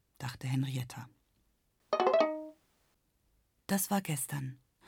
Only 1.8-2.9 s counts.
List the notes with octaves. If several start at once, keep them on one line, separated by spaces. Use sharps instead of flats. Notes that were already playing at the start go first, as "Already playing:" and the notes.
D#5
F#4
C5
E5
D#4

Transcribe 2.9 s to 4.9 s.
Das war gestern.